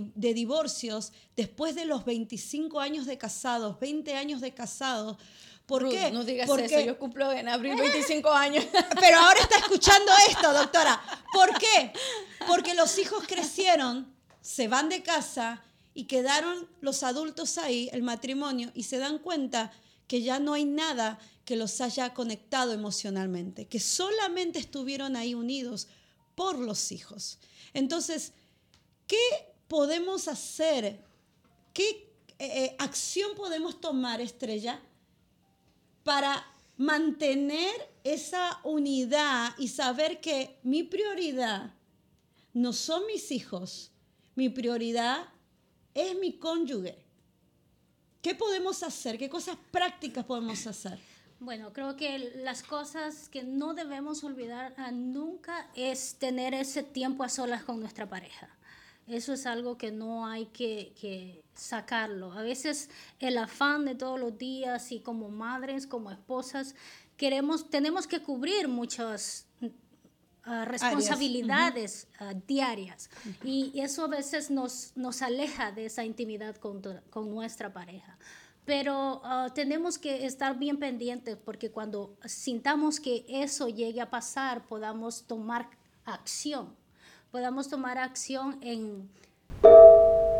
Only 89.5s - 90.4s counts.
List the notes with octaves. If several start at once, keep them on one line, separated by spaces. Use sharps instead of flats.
G#4 A#4 E5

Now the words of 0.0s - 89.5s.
divorcios después de los 25 años de casados, 20 años de casados. ¿Por qué? No digas Porque, eso, yo cumplo en abril 25 años. Pero ahora está escuchando esto, doctora. ¿Por qué? Porque los hijos crecieron, se van de casa y quedaron los adultos ahí, el matrimonio, y se dan cuenta que ya no hay nada que los haya conectado emocionalmente, que solamente estuvieron ahí unidos por los hijos. Entonces, ¿qué podemos hacer? ¿Qué eh, eh, acción podemos tomar, Estrella, para mantener esa unidad y saber que mi prioridad no son mis hijos, mi prioridad es mi cónyuge. ¿Qué podemos hacer? ¿Qué cosas prácticas podemos hacer? Bueno, creo que las cosas que no debemos olvidar nunca es tener ese tiempo a solas con nuestra pareja. Eso es algo que no hay que, que, sacarlo. A veces el afán de todos los días y como madres, como esposas, queremos, tenemos que cubrir muchas responsabilidades ah, diarias y eso a veces nos, nos aleja de esa intimidad con, con nuestra pareja. Pero ah, tenemos que estar bien pendientes porque cuando sintamos que eso llegue a pasar, podamos tomar acción, podamos tomar acción en